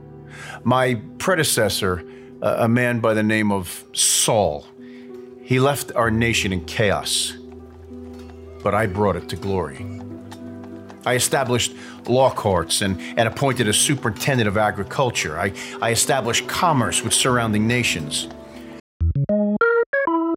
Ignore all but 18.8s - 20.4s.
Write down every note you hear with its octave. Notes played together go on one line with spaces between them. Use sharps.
E2
C#3
G#3
A#4
C#5
E4